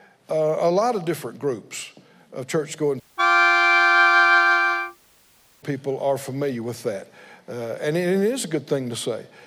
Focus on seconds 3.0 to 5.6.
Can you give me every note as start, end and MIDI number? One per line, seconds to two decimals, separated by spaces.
3.20 4.86 65
3.20 4.86 79
3.20 4.86 86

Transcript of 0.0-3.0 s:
uh, a lot of different groups of church going